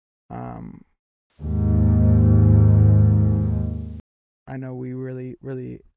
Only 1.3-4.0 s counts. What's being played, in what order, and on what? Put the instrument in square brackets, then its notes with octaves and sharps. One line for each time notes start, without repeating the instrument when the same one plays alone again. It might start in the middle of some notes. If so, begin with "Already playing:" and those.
[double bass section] D#2 G#2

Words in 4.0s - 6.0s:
I know we really, really,